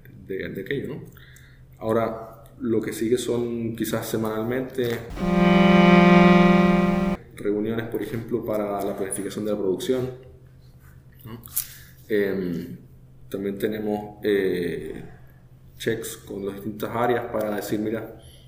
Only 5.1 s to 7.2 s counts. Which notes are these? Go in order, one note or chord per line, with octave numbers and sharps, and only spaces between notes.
F3 G3